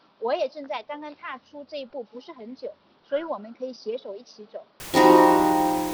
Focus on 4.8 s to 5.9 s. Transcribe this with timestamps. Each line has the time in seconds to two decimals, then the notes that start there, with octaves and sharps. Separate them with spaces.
4.94 F3 G3 D#4 F#4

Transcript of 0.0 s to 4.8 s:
我也正在刚刚踏出这一步，不是很久，所以我们可以携手一起走。